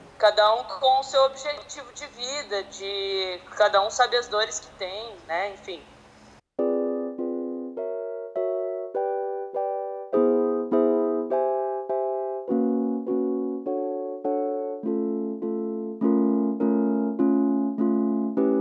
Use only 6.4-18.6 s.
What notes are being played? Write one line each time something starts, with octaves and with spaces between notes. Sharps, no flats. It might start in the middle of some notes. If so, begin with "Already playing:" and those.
C4 F4 G#4 B4 D5
C4 F4 G#4 B4 D5
F#4 A#4 C#5 E5
F#4 A#4 C#5 E5
G4 B4 D5 G5
G4 B4 D5 G5
B3 E4 G#4 C5 E5
B3 E4 G#4 C5 E5
G4 C5 E5 G#5
G4 C5 E5 G#5
A#3 C#4 F#4 B4
A#3 C#4 F#4 B4
D4 F#4 A4 C#5 F#5
D4 F#4 A4 C#5 F#5
A3 C#4 F4 A4
A3 C#4 F4 A4
A3 C#4 F4 A#4
A3 C#4 F4 A#4
A3 C#4 F4
A3 C#4 F4
A3 C#4 E4 G4 B4